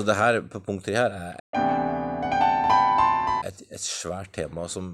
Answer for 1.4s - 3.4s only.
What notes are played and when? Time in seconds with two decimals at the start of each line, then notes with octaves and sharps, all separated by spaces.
1.53 D2 C3 E3 B3 D4 G5
2.23 F#5
2.32 G5
2.41 F#5 A5
2.64 A5
2.70 G5 B5
2.98 A5 C6
3.27 B5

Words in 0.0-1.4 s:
det her på punkt tre her er